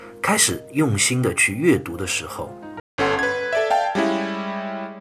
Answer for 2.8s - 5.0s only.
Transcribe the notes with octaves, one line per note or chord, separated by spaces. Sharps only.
G1 C#4 A4 F#5 C6
B4 G#6
A4 D5 E5
F5 G5 A5
G3 G#3 C#4 E4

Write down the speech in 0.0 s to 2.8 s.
开始用心的去阅读的时候，